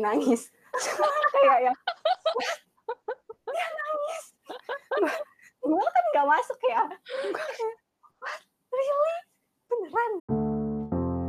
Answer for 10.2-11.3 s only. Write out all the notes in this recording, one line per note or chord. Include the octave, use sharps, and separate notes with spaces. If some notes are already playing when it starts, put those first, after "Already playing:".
D2 D3 A3
F2 C3 F3 C4